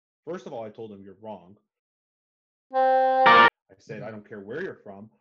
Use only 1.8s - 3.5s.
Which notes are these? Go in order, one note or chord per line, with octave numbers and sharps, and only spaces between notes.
C4
A#4 D5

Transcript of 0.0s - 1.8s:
First of all, I told him you're wrong.